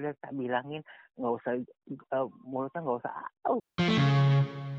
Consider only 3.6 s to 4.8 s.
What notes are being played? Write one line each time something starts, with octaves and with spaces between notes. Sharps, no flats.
F3
A3
C#3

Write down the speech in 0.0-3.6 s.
lihat tak bilangin. Nggak usah uh, mulutnya nggak usah oh